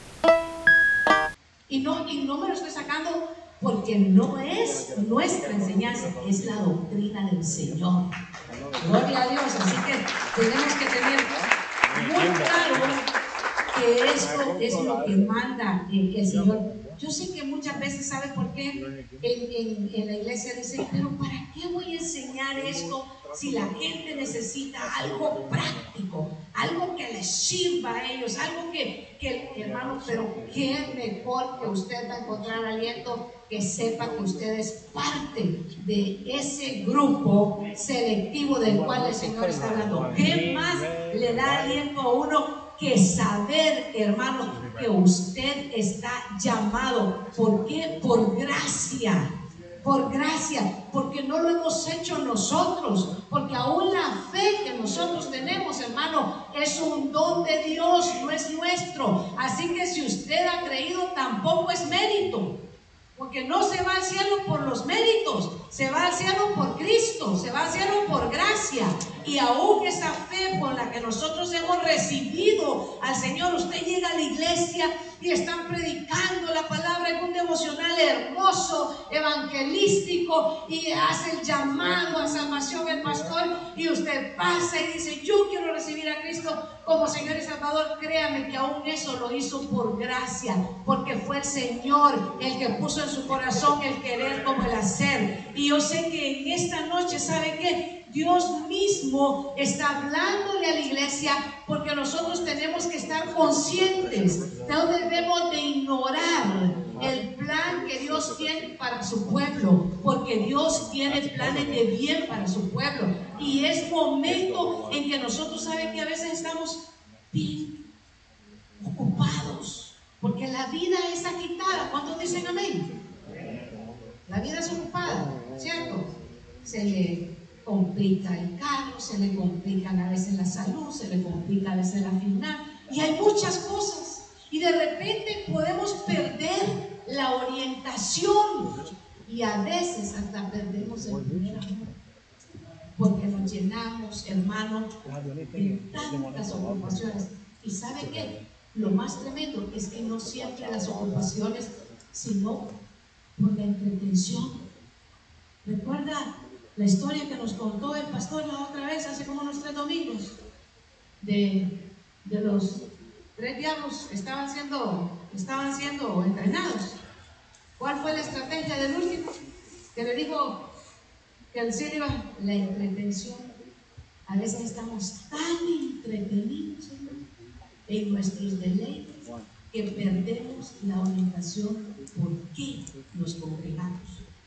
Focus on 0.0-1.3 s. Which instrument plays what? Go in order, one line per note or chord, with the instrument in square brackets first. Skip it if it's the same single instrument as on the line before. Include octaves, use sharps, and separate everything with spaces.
[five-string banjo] E4 E5
[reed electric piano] G#6
[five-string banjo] D#3 G4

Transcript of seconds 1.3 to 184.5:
y no, y no me lo estoy sacando porque no es nuestra enseñanza, es la doctrina del Señor. Gloria a Dios. Así que tenemos que tener muy claro que esto es lo que manda el, Señor. Yo sé que muchas veces, ¿sabe por qué? En, la iglesia dicen, pero ¿para qué voy a enseñar esto si la gente necesita algo práctico, algo que les sirva a ellos, algo que, que hermano, pero qué mejor que usted va a encontrar aliento que sepa que usted es parte de ese grupo selectivo del cual el Señor está hablando. ¿Qué más le da aliento a uno que saber, hermano, que usted está llamado. ¿Por qué? Por gracia. Por gracia, porque no lo hemos hecho nosotros, porque aún la fe que nosotros tenemos, hermano, es un don de Dios, no es nuestro. Así que si usted ha creído, tampoco es mérito. Porque no se va al cielo por los méritos, se va al cielo por Cristo, se va al cielo por gracia. Y aún esa fe por la que nosotros hemos recibido al Señor, usted llega a la iglesia y están predicando la palabra en un devocional hermoso, evangelístico, y hace el llamado a salvación el pastor, y usted pasa y dice, yo quiero recibir a Cristo como Señor y Salvador, créame que aún eso lo hizo por gracia, porque fue el Señor el que puso en su corazón el querer como el hacer. Y yo sé que en esta noche, ¿sabe qué? Dios mismo está hablándole a la iglesia porque nosotros tenemos que estar conscientes. No debemos de ignorar el plan que Dios tiene para su pueblo, porque Dios tiene planes de bien para su pueblo. Y es momento en que nosotros saben que a veces estamos bien ocupados, porque la vida es agitada. ¿Cuántos dicen amén? La vida es ocupada, ¿cierto? Se le complica el carro, se le complica a veces la salud, se le complica a veces la final, y hay muchas cosas. Y de repente podemos perder la orientación y a veces hasta perdemos el primer amor. Porque nos llenamos, hermano, de tantas ocupaciones. Y sabe qué? Lo más tremendo es que no siempre las ocupaciones, sino por la entretención. Recuerda la historia que nos contó el pastor la otra vez, hace como unos tres domingos, de, los tres diablos estaban siendo, estaban siendo entrenados. ¿Cuál fue la estrategia del último? Que le dijo que el cielo iba la entretención. A veces estamos tan entretenidos en nuestros deleites que perdemos la orientación por qué nos congregamos.